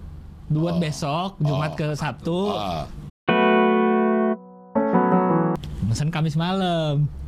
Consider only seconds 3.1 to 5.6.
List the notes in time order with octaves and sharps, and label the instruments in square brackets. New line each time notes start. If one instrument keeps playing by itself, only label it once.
[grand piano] F#3 B3 [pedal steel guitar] A3 F#4 B4
[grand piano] A3 C#4
F#3 B3
F#3
E3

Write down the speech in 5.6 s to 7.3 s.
mesen Kamis malam.